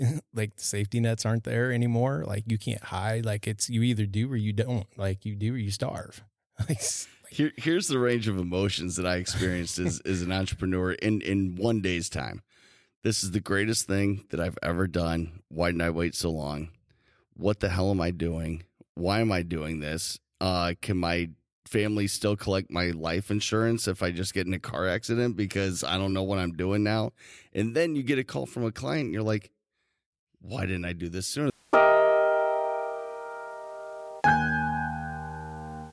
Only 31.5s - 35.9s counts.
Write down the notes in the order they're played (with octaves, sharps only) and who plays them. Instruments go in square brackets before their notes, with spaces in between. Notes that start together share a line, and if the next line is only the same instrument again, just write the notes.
[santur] G4 A#4 D#5 E5
[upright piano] D#2 F#6 G6 [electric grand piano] G#5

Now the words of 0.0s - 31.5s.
like the safety nets aren't there anymore. Like you can't hide. Like it's you either do or you don't. Like you do or you starve. Like Here, here's the range of emotions that I experienced as, as an entrepreneur in, in one day's time. This is the greatest thing that I've ever done. Why didn't I wait so long? What the hell am I doing? Why am I doing this? Uh, can my family still collect my life insurance if I just get in a car accident because I don't know what I'm doing now? And then you get a call from a client and you're like, why didn't I do this sooner?